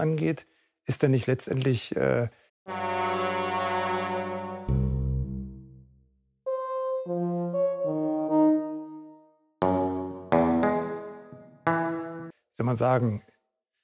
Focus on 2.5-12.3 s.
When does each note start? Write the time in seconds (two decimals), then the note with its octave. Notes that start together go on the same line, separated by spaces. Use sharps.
2.69 G2 F#3
4.68 C2
6.47 C5
7.07 F3
7.54 C#5
7.86 D#3
8.29 D#4
9.62 F#2
10.32 E2
10.63 G#3
11.67 E3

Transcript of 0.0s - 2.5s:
angeht? Ist denn nicht letztendlich, äh,